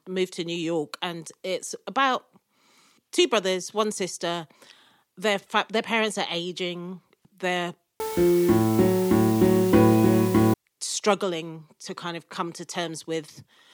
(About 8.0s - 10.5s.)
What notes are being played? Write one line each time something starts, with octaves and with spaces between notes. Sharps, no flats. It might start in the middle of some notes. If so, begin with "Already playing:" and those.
Already playing: A4
F3
A2
F#3
A2
F#3
A2 B4
F#3
A2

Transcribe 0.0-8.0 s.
moved to New York, and it's about two brothers, one sister. Their fa- their parents are aging. They're